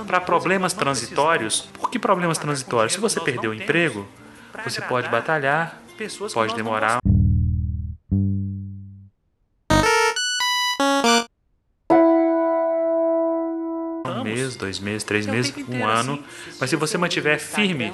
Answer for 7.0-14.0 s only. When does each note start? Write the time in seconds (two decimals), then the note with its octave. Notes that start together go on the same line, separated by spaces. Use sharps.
7.05 D#1 G2
8.12 G2
9.70 G1 D#4
9.83 A4 A#4
10.16 F#6
10.40 B5
10.80 C#4
11.04 A#3 D6 F#6
11.90 E4 F#5